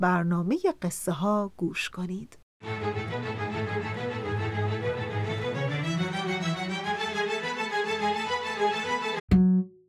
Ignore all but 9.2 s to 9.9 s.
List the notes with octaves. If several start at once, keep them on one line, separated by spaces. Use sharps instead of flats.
F#3